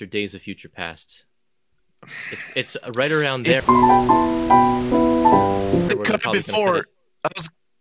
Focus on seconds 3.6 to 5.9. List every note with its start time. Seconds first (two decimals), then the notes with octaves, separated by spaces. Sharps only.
3.68 B2 C6
3.75 B5
3.82 A5
3.89 G5 B5
4.09 B3 E4 A5 C6
4.50 B2 G5 B5
4.91 B3 E4
5.25 A5
5.32 G2 G5 B5
5.73 F3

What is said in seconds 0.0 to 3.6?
Days of Future Past. It's, it's right around If there.